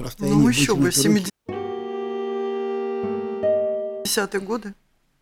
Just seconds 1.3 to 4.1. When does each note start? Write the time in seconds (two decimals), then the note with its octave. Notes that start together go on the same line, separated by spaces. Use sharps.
1.49 A#3 F#4 G4
3.03 A3
3.43 D#5